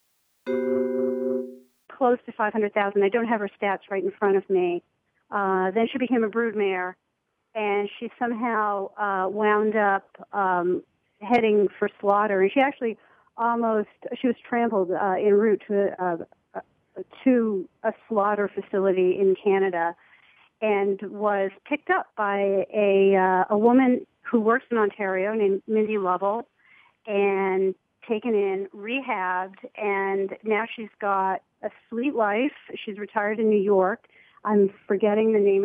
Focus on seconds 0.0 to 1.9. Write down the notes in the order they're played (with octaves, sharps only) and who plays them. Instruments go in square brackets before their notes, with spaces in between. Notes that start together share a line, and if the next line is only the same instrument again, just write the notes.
[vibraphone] B3 F#4 G4 C5